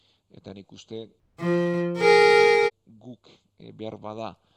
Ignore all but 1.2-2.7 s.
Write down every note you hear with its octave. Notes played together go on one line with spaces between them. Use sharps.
F3
G#4 A#4